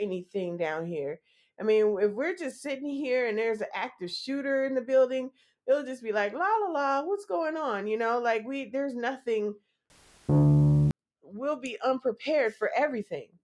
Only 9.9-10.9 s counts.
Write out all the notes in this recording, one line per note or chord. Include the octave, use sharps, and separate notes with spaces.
D2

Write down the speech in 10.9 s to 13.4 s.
We'll be unprepared for everything.